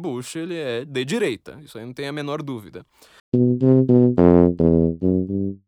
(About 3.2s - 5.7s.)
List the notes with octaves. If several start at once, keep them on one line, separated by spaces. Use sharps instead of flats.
B2
C3
B2
F2
E2
F#2
G2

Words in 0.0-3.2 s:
Bush ele é de direita. Isso aí não tem a menor dúvida.